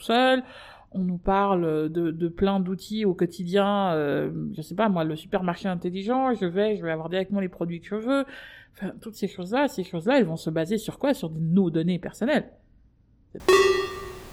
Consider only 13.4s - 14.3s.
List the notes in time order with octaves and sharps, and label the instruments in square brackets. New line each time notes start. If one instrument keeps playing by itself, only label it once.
[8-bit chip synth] F#4 G4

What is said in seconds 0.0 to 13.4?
seuls, on nous parle de, de plein d'outils au quotidien, euh, je sais pas moi, le supermarché intelligent, je vais, je vais avoir directement les produits que je veux. Enfin, toutes ces choses-là, ces choses-là, elles vont se baser sur quoi? Sur nos données personnelles. C'est